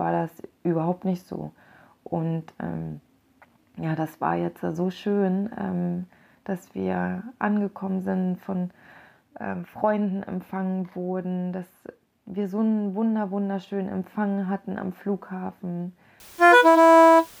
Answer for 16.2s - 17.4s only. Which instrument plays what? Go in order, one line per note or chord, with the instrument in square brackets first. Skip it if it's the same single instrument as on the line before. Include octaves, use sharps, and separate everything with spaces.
[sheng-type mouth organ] F4
B4
E4
E4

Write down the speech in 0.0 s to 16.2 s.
war das überhaupt nicht so. Und ähm, ja, das war jetzt so schön, ähm, dass wir angekommen sind, von ähm, Freunden empfangen wurden, dass wir so einen wunder wunderschönen Empfang hatten am Flughafen.